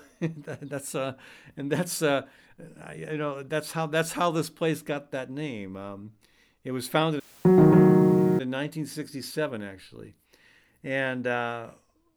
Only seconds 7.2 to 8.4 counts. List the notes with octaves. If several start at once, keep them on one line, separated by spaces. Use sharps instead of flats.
F#3
D#3
F#3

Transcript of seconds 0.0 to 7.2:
that's uh, and that's uh, you know that's how that's how this place got that name. Um, it was founded